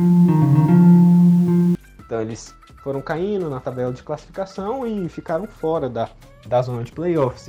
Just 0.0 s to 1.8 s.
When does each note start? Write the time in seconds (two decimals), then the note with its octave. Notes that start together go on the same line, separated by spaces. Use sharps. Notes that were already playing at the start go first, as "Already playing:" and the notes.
Already playing: F3
0.28 D#3
0.42 C#3
0.55 D#3
0.68 F3
1.48 F3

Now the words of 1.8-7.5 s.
Então eles foram caindo na tabela de classificação e ficaram fora da, da zona de playoffs.